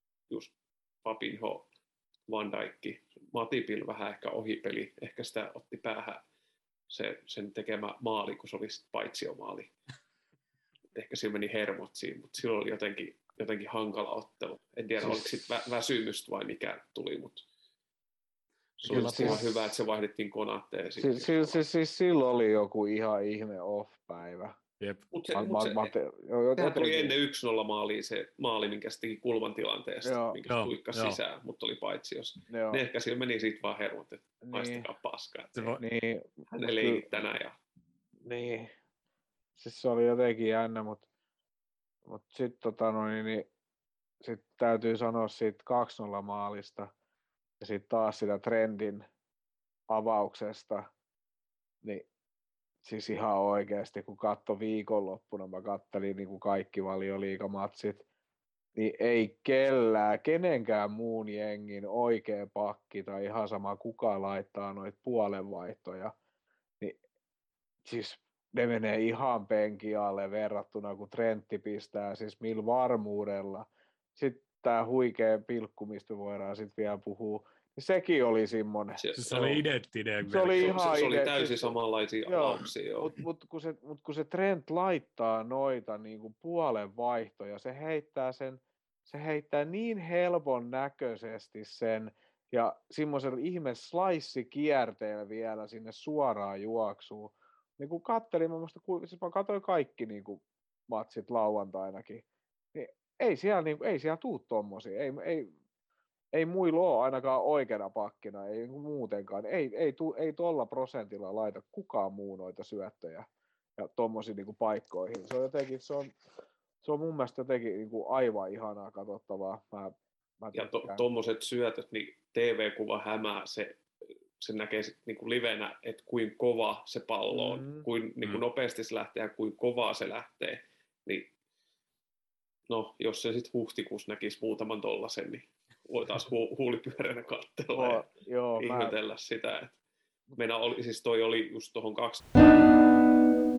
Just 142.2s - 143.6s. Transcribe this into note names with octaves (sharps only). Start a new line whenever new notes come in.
B3 D4 D#4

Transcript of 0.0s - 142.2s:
just Papinho, Van Dijk, Matipil vähän ehkä ohipeli, ehkä sitä otti päähän se, sen tekemä maali, kun se oli paitsiomaali. Ehkä siinä meni hermot siinä, mutta silloin oli jotenkin, jotenkin hankala ottelu. En tiedä, siis... oliko sitten vä- väsymystä vai mikä tuli, mutta se oli siis... ihan hyvä, että se vaihdettiin konatteen. Siis, siis, siis, siis silloin oli joku ihan ihme off-päivä. Jep. Mut se, mut se, mate, sehän tuli ennen 1-0 maaliin se maali, minkä se teki kulman tilanteesta, joo, minkä se tuikkasi sisään, mutta oli paitsi jos. Joo. Ne ehkä siellä meni siitä vaan hermot, että niin. maistakaa paskaa. Että se, niin. Hän ei tänään. Ja... Niin. Siis se oli jotenkin jännä, mutta, mutta sitten tota noin, niin, sit täytyy sanoa siitä 2-0 maalista ja sitten taas sitä trendin avauksesta, niin siis ihan oikeasti, kun katso viikonloppuna, mä kattelin niin kuin kaikki valioliikamatsit, niin ei kellään, kenenkään muun jengin oikea pakki tai ihan sama kuka laittaa noita puolenvaihtoja, niin siis ne menee ihan penkialle verrattuna, kun Trentti pistää siis millä varmuudella. Sitten tämä huikea pilkku, mistä voidaan sitten vielä puhua, niin sekin oli semmoinen. Se, se oli identtinen. Se oli ihan se, se oli täysin samanlaisia avauksia. Mutta mut, kun, se, mut kun se Trent laittaa noita niin kuin puolen vaihtoja, se heittää sen, se heittää niin helpon näköisesti sen, ja semmoisella ihme slice kierteellä vielä sinne suoraan juoksuun. Niin kun kattelin, mä, musta, siis mä katsoin kaikki niin kuin matsit lauantainakin, niin ei siellä, niin, ei siellä tuu tommosia. Ei, ei, ei muilla ole ainakaan oikeana pakkina, ei muutenkaan. Ei, ei, tu, ei tuolla prosentilla laita kukaan muu noita syöttöjä ja tuommoisiin niin paikkoihin. Se on jotenkin, se on, se on mun mielestä jotenkin niin kuin aivan ihanaa katsottavaa. Mä, mä ja tuommoiset to, syötöt, niin TV-kuva hämää, se, se näkee niin kuin livenä, että kuin kova se pallo on, mm. kuin, niin kuin mm. nopeasti se lähtee ja kuin kovaa se lähtee. Niin, no, jos se sitten huhtikuussa näkisi muutaman tollasen, niin voi taas hu- huulipyöränä katsella oh, ja joo, ihmetellä mä... sitä. Että meillä oli, siis toi oli just tuohon